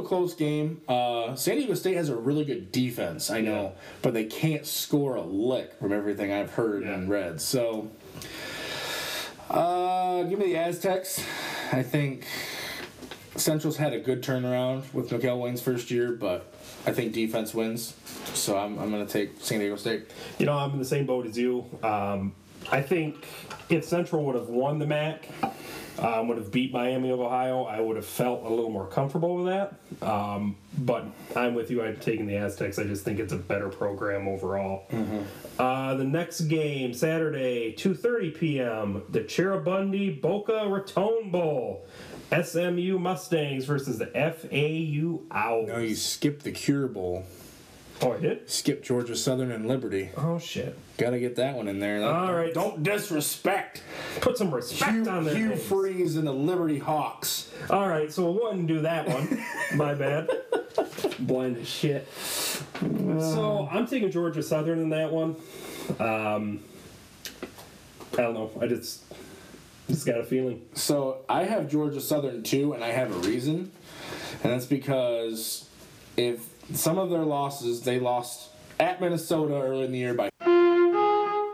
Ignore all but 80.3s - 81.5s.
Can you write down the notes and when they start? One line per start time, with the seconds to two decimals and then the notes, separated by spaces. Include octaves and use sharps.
80.42 F4
80.94 G#4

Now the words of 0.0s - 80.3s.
a close game. Uh, San Diego State has a really good defense, I know, but they can't score a lick from everything I've heard Yeah. and read. So, uh, give me the Aztecs. I think Central's had a good turnaround with McElwain's first year, but I think defense wins. So I'm, I'm going to take San Diego State. You know, I'm in the same boat as you. Um, I think if Central would have won the MAC, um, would have beat Miami of Ohio, I would have felt a little more comfortable with that. Um, but I'm with you. I've taken the Aztecs. I just think it's a better program overall. Uh, the next game, Saturday, 2:30 p.m. The Cheribundi Boca Raton Bowl. SMU Mustangs versus the FAU Owls. No, you skipped the Cure Bowl. oh, I did? Skip Georgia Southern and Liberty. Oh shit! Got to get that one in there. All right. Don't disrespect Put some respect Hugh, on their Hugh names. Freeze and the Liberty Hawks. All right, so we wouldn't do that one. My bad. Blind as shit. So I'm taking Georgia Southern in that one. Um, I don't know. I just just got a feeling. So I have Georgia Southern too, and I have a reason, and that's because if some of their losses, they lost at Minnesota early in the year by